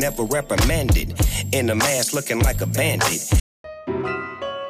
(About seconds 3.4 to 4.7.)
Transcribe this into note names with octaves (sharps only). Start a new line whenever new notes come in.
D#5
F#2 C3 F#3 G3 E4
F#5 C6 D#6 F6 B6 E7
C#5 F#7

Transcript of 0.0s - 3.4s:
never reprimanded. In a mask looking like a bandit.